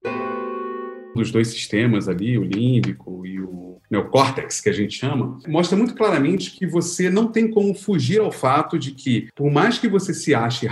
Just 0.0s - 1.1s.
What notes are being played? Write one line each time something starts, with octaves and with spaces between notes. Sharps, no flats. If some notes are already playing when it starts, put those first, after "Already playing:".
A3 B3 F#4 G4 B4 C5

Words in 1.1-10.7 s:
dos dois sistemas ali, o límbico e o neocórtex, que a gente chama, mostra muito claramente que você não tem como fugir ao fato de que, por mais que você se ache